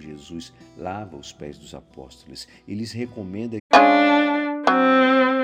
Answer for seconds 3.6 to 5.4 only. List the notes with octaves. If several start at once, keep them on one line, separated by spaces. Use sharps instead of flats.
G#3 C#4 D4 F4
F#3 C4